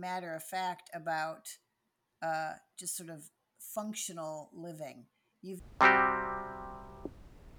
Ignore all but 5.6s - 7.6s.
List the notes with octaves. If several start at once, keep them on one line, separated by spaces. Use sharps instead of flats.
C3 G3 C4 F#4 G4